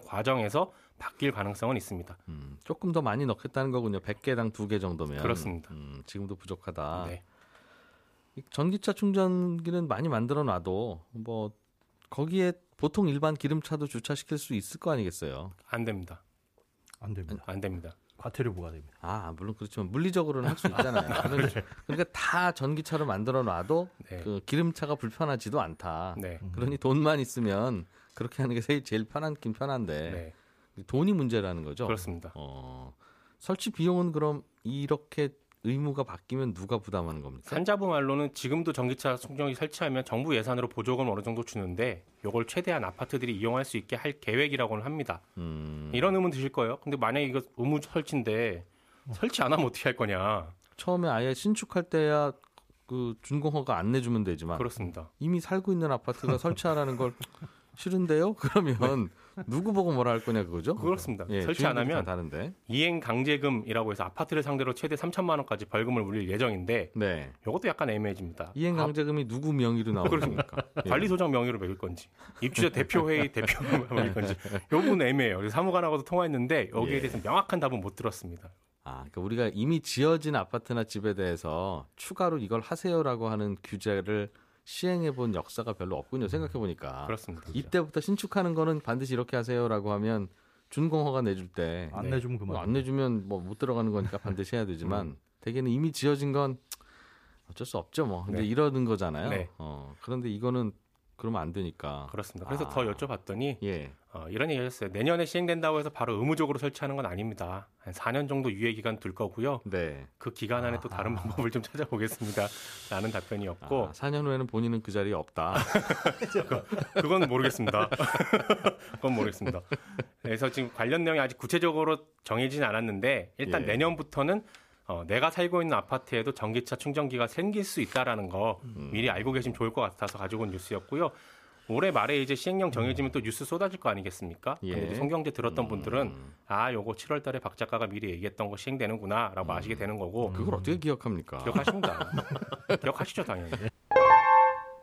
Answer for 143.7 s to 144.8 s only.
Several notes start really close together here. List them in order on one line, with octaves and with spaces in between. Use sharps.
G#5 C5 C#6 C6 A5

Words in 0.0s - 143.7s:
과정에서 바뀔 가능성은 있습니다. 음, 조금 더 많이 넣겠다는 거군요. 100개당 2개 정도면. 그렇습니다. 음, 지금도 부족하다. 네. 이 전기차 충전기는 많이 만들어 놔도 뭐 거기에 보통 일반 기름차도 주차시킬 수 있을 거 아니겠어요. 안 됩니다. 안 됩니다. 안 됩니다. 과태료 부과됩니다. 아, 물론 그렇지만 물리적으로는 할수 있잖아요. 그러니까, 그러니까 다 전기차로 만들어 놔도 네. 그 기름차가 불편하지도 않다. 네. 그러니 돈만 있으면 그렇게 하는 게 제일, 제일 편한긴 편한데 네. 돈이 문제라는 거죠. 그렇습니다. 어, 설치 비용은 그럼 이렇게 의무가 바뀌면 누가 부담하는 겁니까? 산자부 말로는 지금도 전기차 충전기 설치하면 정부 예산으로 보조금 어느 정도 주는데 요걸 최대한 아파트들이 이용할 수 있게 할 계획이라고는 합니다. 음, 이런 의문 드실 거예요. 근데 만약에 이거 의무 설치인데 설치 안 하면 어떻게 할 거냐. 처음에 아예 신축할 때야 그 준공허가 안 내주면 되지만 그렇습니다. 이미 살고 있는 아파트가 설치하라는 걸 싫은데요? 그러면 누구 보고 뭐라 할 거냐 그거죠? 그렇습니다. 예, 설치 안 하면 다른데. 이행 강제금이라고 해서 아파트를 상대로 최대 3천만 원까지 벌금을 물릴 예정인데 네. 이것도 약간 애매해집니다. 이행 강제금이 누구 명의로 나오는 겁니까? 예. 관리소장 명의로 매길 건지 입주자 대표회의 대표 매길 건지 요 부분 애매해요. 그래서 사무관하고도 통화했는데 여기에 예. 대해서 명확한 답은 못 들었습니다. 아, 그러니까 우리가 이미 지어진 아파트나 집에 대해서 추가로 이걸 하세요라고 하는 규제를 시행해 본 역사가 별로 없군요. 생각해 보니까. 그렇습니다. 이때부터 신축하는 거는 반드시 이렇게 하세요라고 하면 준공허가 내줄 때안 네. 내주면 그만. 안 내주면 뭐못 들어가는 거니까 반드시 해야 되지만 음. 대개는 이미 지어진 건 어쩔 수 없죠 뭐. 근데 네. 이러는 거잖아요. 네. 어, 그런데 이거는 그러면 안 되니까. 그렇습니다. 그래서 아. 더 여쭤봤더니 예. 어, 이런 얘기 하셨어요. 내년에 시행된다고 해서 바로 의무적으로 설치하는 건 아닙니다. 한 4년 정도 유예 기간 둘 거고요. 네. 그 기간 안에 또 다른 방법을 좀 찾아보겠습니다. 라는 답변이었고 아, 4년 후에는 본인은 그 자리에 없다. 그건 모르겠습니다. 그건 모르겠습니다. 그래서 지금 관련 내용이 아직 구체적으로 정해지진 않았는데 일단 예. 내년부터는 어, 내가 살고 있는 아파트에도 전기차 충전기가 생길 수 있다라는 거 음. 미리 알고 계시면 좋을 것 같아서 가지고 온 뉴스였고요. 올해 말에 이제 시행령 정해지면 또 뉴스 쏟아질 거 아니겠습니까? 예. 근데 송경제 들었던 음. 분들은 아, 요거 7월 달에 박 작가가 미리 얘기했던 거 시행되는구나라고 아시게 되는 거고 그걸 어떻게 기억합니까? 기억하십니다. 기억하시죠, 당연히.